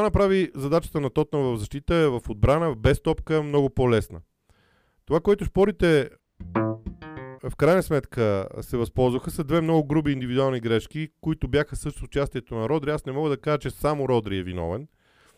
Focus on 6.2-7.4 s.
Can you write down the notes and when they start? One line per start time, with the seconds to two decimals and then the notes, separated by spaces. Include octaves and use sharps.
6.40 F2
6.55 A2
6.86 F3
7.02 D#3
7.16 C3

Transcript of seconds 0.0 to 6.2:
направи задачата на Тотна в защита, в отбрана, без топка, много по-лесна. Това, което спорите